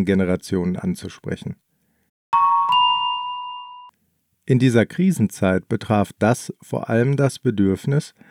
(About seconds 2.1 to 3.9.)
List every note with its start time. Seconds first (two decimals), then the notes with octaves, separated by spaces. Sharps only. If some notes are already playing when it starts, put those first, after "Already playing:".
2.33 A#5 C#6
2.69 B5 F7